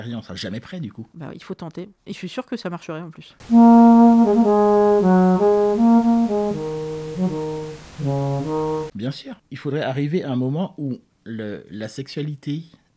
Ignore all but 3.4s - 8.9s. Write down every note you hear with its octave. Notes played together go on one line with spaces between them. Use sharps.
A#3
G#3
A#3
G#3
F#3
G#3
A#3
A#3
G#3
D#3
F#3
D#3
D#3
C#3
D#3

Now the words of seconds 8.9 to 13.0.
Bien sûr. Il faudrait arriver à un moment où le- la sexualité,